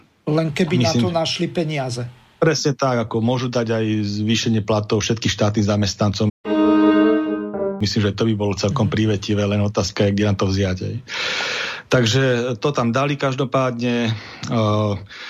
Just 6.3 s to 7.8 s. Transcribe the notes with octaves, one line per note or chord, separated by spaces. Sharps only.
G#3 D#4
A3
G#3
G#3
A3
G#3
G3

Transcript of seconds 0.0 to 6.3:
Len keby Myslím, na to našli peniaze. Presne tak, ako môžu dať aj zvýšenie platov všetkých štátnych zamestnancov.